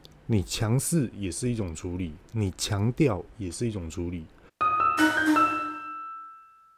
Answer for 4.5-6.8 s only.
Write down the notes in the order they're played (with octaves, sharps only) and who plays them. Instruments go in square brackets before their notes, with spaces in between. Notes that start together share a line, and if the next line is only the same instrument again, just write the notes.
[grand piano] D#6
E6
[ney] D#4 [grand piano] F#6
[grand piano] G6
[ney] D#4
[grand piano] E6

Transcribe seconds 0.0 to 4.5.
你强势也是一种处理，你强调也是一种处理。